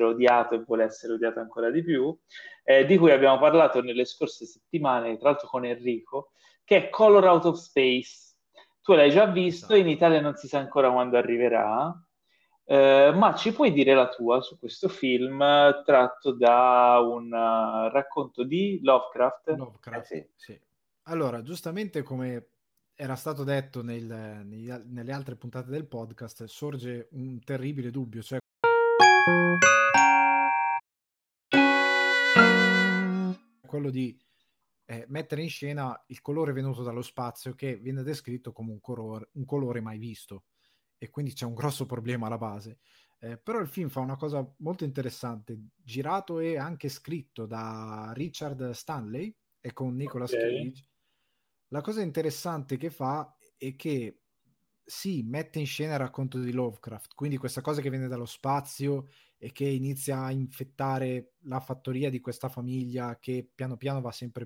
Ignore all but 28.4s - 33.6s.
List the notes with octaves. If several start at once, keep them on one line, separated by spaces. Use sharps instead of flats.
A#4
F#4 G#5 C#6 G#6 D7
F3
C#5 D#6 F#6 C7 E7
C#4 F#5 G5 A#5 D7
C#4 F#4 B4 G#5
F#3 A#3 F6